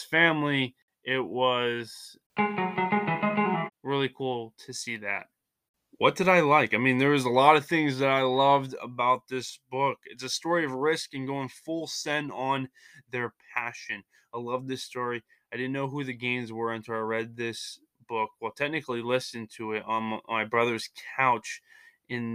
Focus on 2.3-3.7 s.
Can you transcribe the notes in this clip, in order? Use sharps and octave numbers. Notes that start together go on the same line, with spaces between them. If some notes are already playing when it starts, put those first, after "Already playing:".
G#3
F#3
F#3
G#3
E3
G#3
G#3
F#3
E3